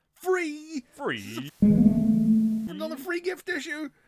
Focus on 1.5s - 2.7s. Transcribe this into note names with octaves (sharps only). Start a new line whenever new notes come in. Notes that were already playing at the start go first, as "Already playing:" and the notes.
G#3
E3
A#3
A3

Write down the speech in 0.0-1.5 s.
free. Free.